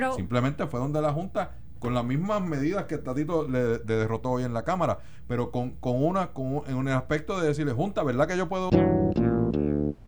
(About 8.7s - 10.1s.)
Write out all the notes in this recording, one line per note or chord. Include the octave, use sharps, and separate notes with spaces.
D#1 G2 E3 F#3
A1 A#2
D2